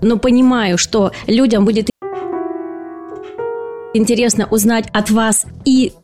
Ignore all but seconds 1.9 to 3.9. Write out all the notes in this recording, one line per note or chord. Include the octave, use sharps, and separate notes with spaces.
G4
F#4
F4
E4 F#4
F#4 G#4
G#4 A#4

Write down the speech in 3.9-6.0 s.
интересно узнать от вас и